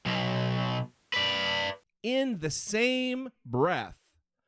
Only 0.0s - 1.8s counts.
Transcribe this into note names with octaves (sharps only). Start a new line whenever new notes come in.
B1 B2
B4 D5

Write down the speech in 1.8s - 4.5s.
in the same breath,